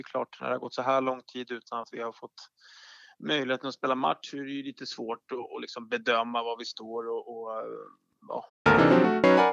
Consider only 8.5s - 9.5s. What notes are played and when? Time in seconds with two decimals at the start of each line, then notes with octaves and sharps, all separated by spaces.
8.66 G#1 D2 A#3 A4 A#4 F6
8.78 C3 E3 D4 D#4 A4
8.90 F3 F#3 C4 D4 G4
9.04 A3 F#4
9.24 F#3 C#4 D#4 B4 C#5 C7
9.37 A#4 D5 F#5 G#5 B5